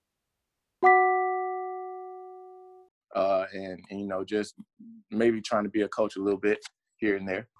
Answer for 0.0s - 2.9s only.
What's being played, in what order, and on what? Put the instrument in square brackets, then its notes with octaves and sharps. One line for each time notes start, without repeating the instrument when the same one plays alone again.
[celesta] F#4 F#5 D6 B6